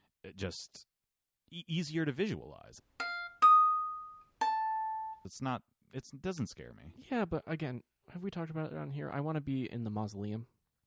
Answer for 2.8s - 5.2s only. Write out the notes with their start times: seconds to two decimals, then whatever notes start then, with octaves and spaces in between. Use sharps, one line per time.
3.00 F5
3.42 D#6
4.41 A5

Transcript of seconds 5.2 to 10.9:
It's not. It's, it doesn't scare me. yeah, but again, have we talked about it on here? I want to be in the mausoleum.